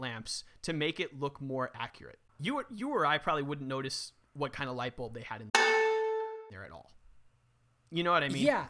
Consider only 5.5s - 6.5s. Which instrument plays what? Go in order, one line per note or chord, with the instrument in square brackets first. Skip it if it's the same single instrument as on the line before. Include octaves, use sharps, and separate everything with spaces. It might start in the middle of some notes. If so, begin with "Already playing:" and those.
[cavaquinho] A4